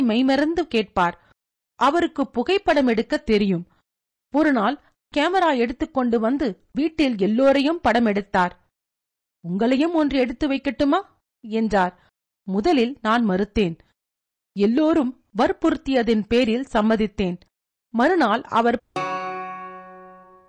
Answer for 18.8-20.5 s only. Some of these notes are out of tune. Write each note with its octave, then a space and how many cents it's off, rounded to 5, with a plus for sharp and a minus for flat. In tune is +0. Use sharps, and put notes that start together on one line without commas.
F#3 -5 F#4 +10 C#5 +0